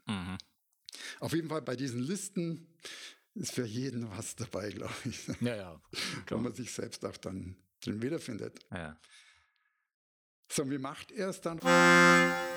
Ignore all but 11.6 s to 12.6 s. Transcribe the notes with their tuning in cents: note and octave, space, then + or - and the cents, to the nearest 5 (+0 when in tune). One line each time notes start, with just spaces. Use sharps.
F3 +0 C4 +0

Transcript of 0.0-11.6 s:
Mhm. Auf jeden Fall bei diesen Listen ist für jeden was dabei, glaube ich. Ja, ja. Wo man sich selbst auch dann drin wiederfindet. Ja. So, wie macht er es dann